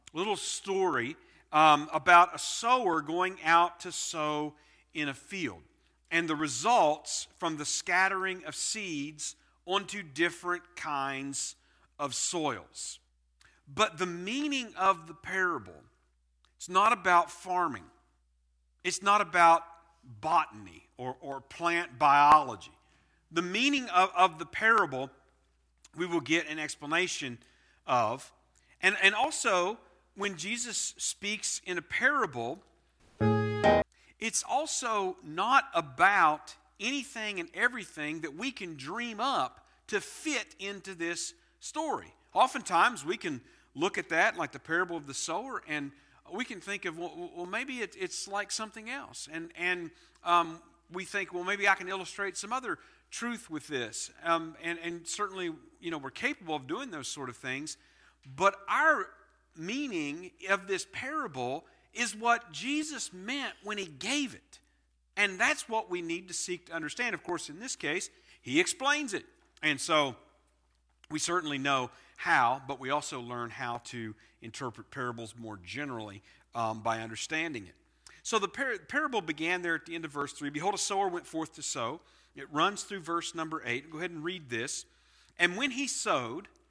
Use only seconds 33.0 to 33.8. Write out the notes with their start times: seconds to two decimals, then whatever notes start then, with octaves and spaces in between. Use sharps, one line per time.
33.21 A2 G#4
33.64 E2 G2 A#2 G#3 G5